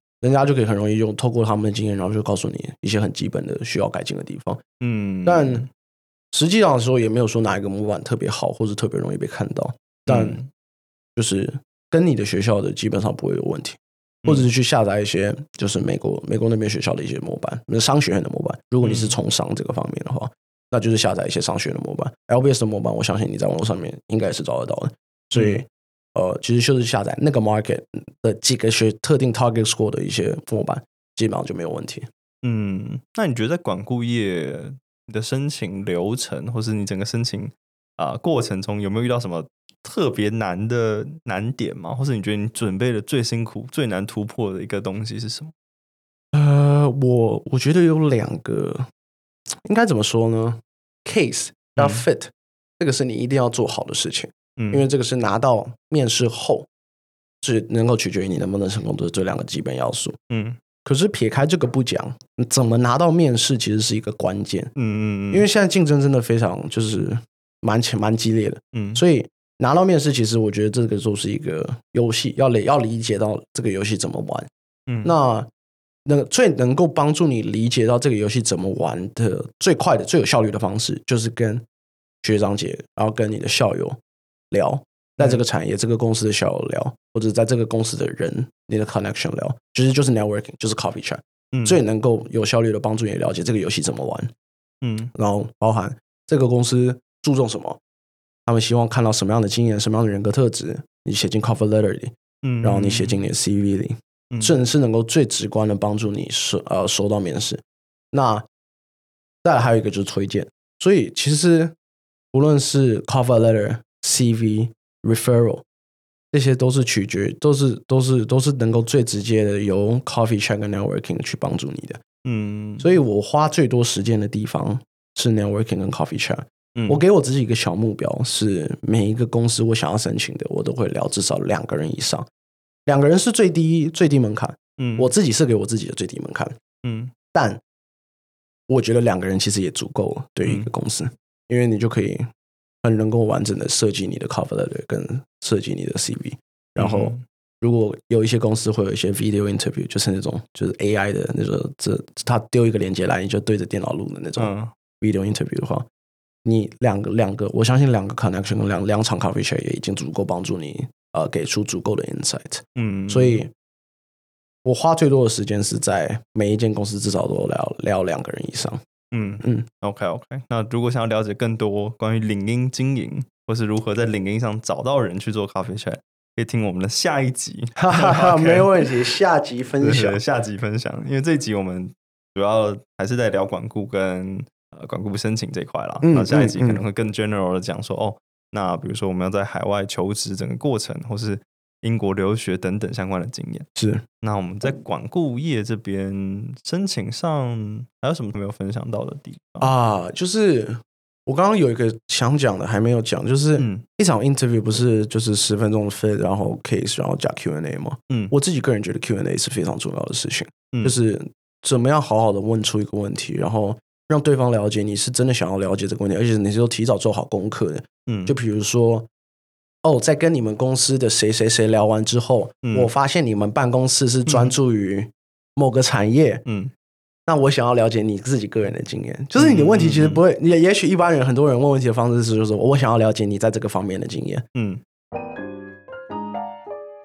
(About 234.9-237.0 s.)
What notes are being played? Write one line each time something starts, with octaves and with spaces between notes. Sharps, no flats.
A1 B3 A#4 D5 G5 D#7
G2 D4 F#4 C5 G#6
C5 F6
G#2 G#3 D4 A#5 D#6
D5 F5 F#5 A5 A#5
G#4 D5